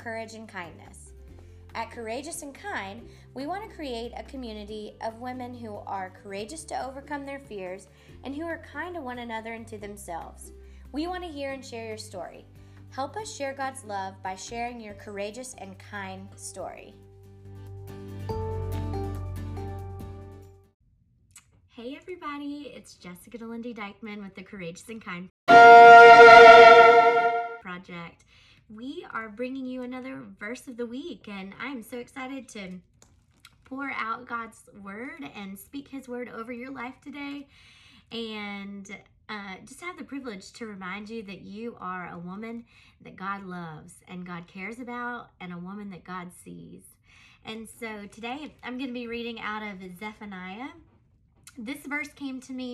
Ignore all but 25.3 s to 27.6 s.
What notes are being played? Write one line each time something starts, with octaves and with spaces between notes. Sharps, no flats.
A#4 F5